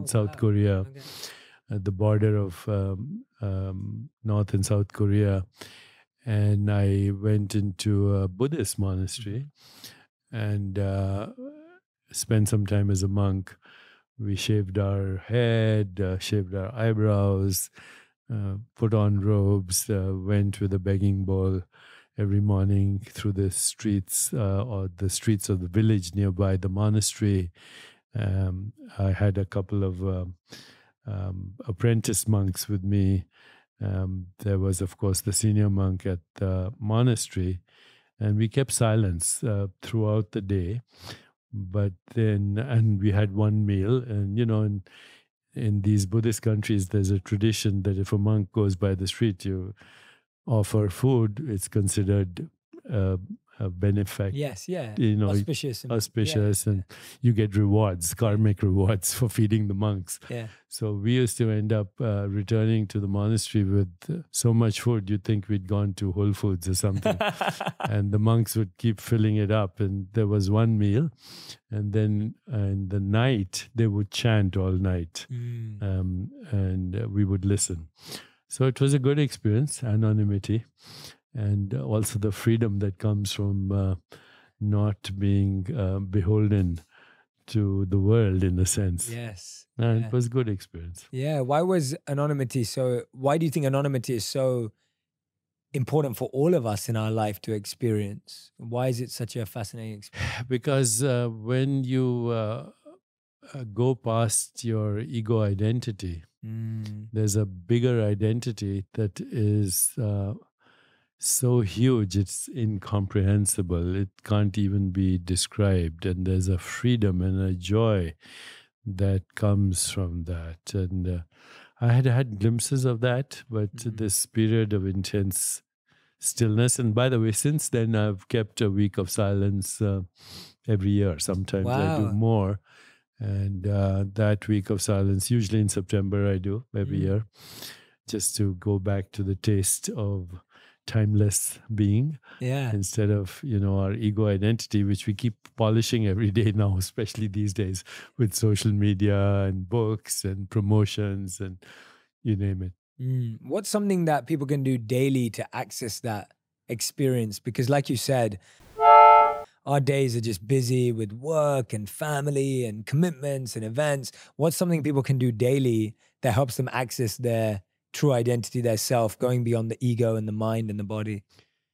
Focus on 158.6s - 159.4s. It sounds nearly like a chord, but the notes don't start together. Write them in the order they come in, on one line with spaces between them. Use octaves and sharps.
A4 F5 G#5 D5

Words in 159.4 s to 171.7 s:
our days are just busy with work and family and commitments and events. What's something people can do daily that helps them access their true identity, their self, going beyond the ego and the mind and the body?